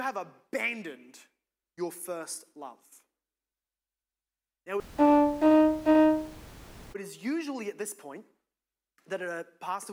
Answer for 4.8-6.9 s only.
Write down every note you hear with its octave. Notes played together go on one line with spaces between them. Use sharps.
D4
D#4
D#4